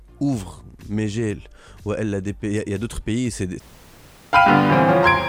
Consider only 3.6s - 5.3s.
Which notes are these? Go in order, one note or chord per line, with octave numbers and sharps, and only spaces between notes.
F5 G5 B5 F6 D#7
G2 D3 B3
D#1 E3 C4
F3 C#4
A#5 C6 G#6 D7